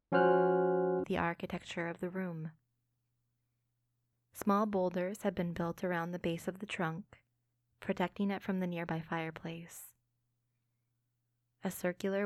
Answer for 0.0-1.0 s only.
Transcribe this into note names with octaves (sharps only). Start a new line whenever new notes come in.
F3 C#4 F#4 C5 F6 F#6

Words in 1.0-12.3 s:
the architecture of the room. Small boulders have been built around the base of the trunk, protecting it from the nearby fireplace. A circular